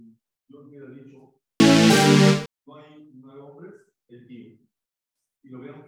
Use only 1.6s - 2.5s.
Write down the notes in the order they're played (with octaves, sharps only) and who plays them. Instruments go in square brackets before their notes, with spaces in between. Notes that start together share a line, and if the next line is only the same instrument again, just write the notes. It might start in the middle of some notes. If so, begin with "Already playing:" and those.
Already playing: [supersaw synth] A2 E3 A3 C#4
D3 G3 A#3 G5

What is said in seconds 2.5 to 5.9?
no hay, nueve hombres, el tío. Y lo